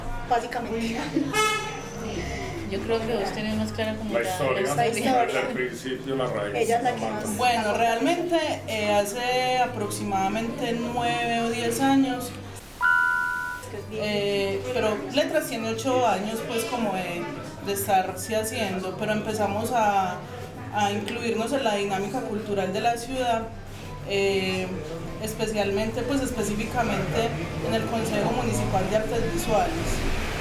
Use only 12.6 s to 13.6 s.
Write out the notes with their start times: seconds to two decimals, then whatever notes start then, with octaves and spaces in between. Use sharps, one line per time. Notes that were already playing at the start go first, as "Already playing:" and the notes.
12.81 B5 F6 F#6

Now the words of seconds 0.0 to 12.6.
básicamente. Yo creo que vos tenés más clara como La historia, la historia. desde el principio, la raíz. Ella es la que más- Bueno, realmente eh, hace aproximadamente nueve o diez años,